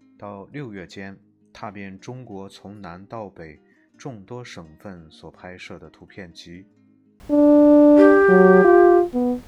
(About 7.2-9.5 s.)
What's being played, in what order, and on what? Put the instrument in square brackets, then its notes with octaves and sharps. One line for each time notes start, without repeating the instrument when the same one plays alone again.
[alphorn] D4
[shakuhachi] G4
[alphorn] F#3
F4
B3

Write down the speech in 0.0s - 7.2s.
到6月间 踏遍中国从南到北众多省份所拍摄的图片集。